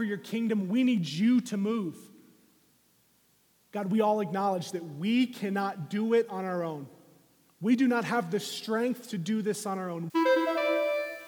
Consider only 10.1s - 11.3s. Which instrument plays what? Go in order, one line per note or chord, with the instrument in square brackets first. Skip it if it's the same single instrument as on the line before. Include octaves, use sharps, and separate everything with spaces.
[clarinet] E4
C5
E4
E5
D5